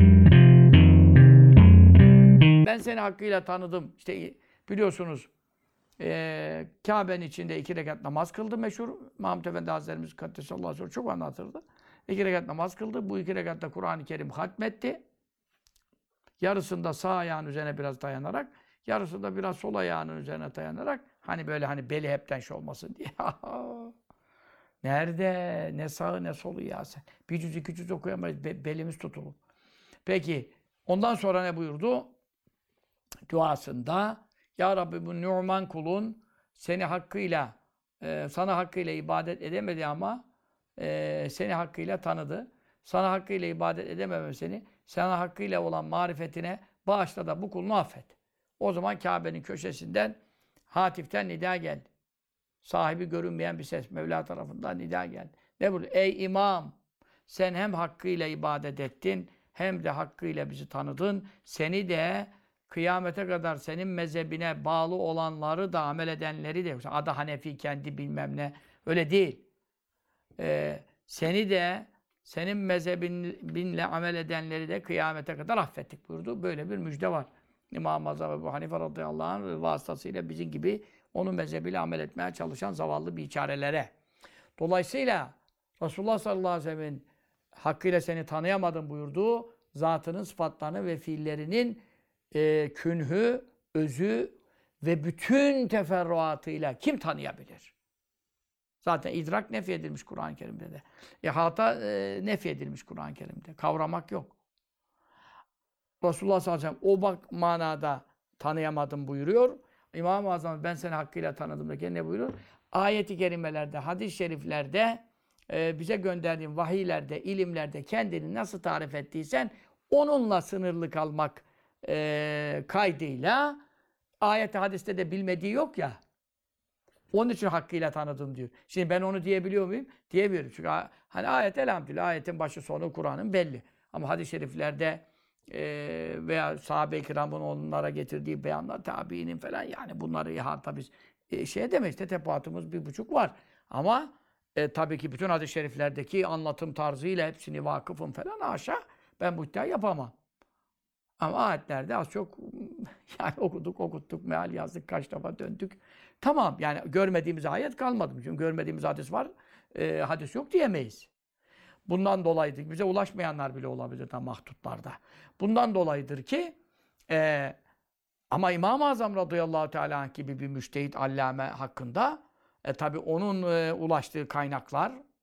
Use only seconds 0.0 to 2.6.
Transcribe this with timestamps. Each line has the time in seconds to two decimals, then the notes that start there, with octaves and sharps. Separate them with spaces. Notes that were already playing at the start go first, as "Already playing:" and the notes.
Already playing: F2 G3
0.26 D#3
0.31 C3 F3
0.73 F2 D#3
1.16 C3
1.57 F2 G#3
1.95 G#3
1.99 C3 G3
2.41 D#3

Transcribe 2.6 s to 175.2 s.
ben seni hakkıyla tanıdım. İşte biliyorsunuz e, Kabe'nin içinde iki rekat namaz kıldı meşhur. Mahmud Efendi Hazretlerimiz Kaddesallahu aleyhi ve çok anlatırdı. İki rekat namaz kıldı. Bu iki rekatta Kur'an-ı Kerim hatmetti. Yarısında sağ ayağının üzerine biraz dayanarak, yarısında biraz sol ayağının üzerine dayanarak, hani böyle hani beli hepten şey olmasın diye. Nerede? Ne sağı ne solu ya sen. Bir cüz iki cüz okuyamayız. Be- belimiz tutulur. Peki ondan sonra ne buyurdu? Duasında Ya Rabbi bu Numan kulun seni hakkıyla e, sana hakkıyla ibadet edemedi ama e, seni hakkıyla tanıdı. Sana hakkıyla ibadet edememem seni. Sana hakkıyla olan marifetine bağışla da bu kulunu affet. O zaman Kabe'nin köşesinden Hatif'ten nida geldi. Sahibi görünmeyen bir ses Mevla tarafından nida geldi. Ne buyurdu? Ey imam! Sen hem hakkıyla ibadet ettin, hem de hakkıyla bizi tanıdın. Seni de kıyamete kadar senin mezhebine bağlı olanları da amel edenleri de yoksa adı Hanefi kendi bilmem ne öyle değil. Ee, seni de senin mezhebinle amel edenleri de kıyamete kadar affettik buyurdu. Böyle bir müjde var. İmam-ı Azam Ebu Hanife radıyallahu anh vasıtasıyla bizim gibi onun mezhebiyle amel etmeye çalışan zavallı biçarelere. Dolayısıyla Resulullah sallallahu aleyhi ve sellem'in hakkıyla seni tanıyamadım buyurduğu zatının sıfatlarını ve fiillerinin e, künhü, özü ve bütün teferruatıyla kim tanıyabilir? Zaten idrak nef edilmiş Kur'an-ı Kerim'de de. İhata e, nef edilmiş Kur'an-ı Kerim'de. Kavramak yok. Resulullah sallallahu aleyhi ve sellem o bak manada tanıyamadım buyuruyor. İmam-ı Azam ben seni hakkıyla tanıdım derken ne buyuruyor? Ayeti kerimelerde, hadis-i şeriflerde e, bize gönderdiğin vahiylerde, ilimlerde kendini nasıl tarif ettiysen onunla sınırlı kalmak e, kaydıyla ayet hadiste de bilmediği yok ya. Onun için hakkıyla tanıdım diyor. Şimdi ben onu diyebiliyor muyum? Diyemiyorum. Çünkü hani ayet elhamdülillah ayetin başı sonu Kur'an'ın belli. Ama hadis-i şeriflerde e, veya sahabe-i kiramın onlara getirdiği beyanlar, tabiinin falan yani bunları ihata biz e, şey edemeyiz. Tetepuatımız bir buçuk var. Ama e, tabii ki bütün hadis-i şeriflerdeki anlatım tarzıyla hepsini vakıfım falan aşağı ben bu iddiayı yapamam. Ama ayetlerde az çok yani okuduk, okuttuk, meal yazdık, kaç defa döndük. Tamam yani görmediğimiz ayet kalmadı. Çünkü görmediğimiz hadis var, e, hadis yok diyemeyiz. Bundan dolayıdır. Bize ulaşmayanlar bile olabilir tam mahdutlarda. Bundan dolayıdır ki e, ama İmam-ı Azam radıyallahu teala gibi bir müştehit allame hakkında e, tabi onun e, ulaştığı kaynaklar,